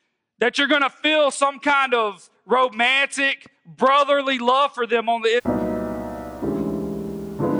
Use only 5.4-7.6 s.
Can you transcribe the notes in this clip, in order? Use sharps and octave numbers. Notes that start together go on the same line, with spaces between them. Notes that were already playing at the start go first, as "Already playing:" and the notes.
C2 A#2 F#3 B3 D#4
D2 C3 E3 G#3 C#4
D3 F3 G#3 B3 E4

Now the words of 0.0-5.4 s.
that you're going to feel some kind of romantic, brotherly love for them on the